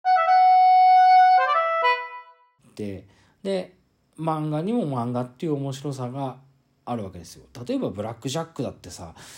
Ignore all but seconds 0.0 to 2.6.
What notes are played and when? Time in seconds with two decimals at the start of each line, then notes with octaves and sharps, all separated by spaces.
0.05 F#5
0.17 E5
0.28 F#5
1.39 C5
1.47 D5
1.54 E5
1.83 B4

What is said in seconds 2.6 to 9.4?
て、で、漫画にも漫画っていう面白さがあるわけですよ。例えばブラックジャックだってさ、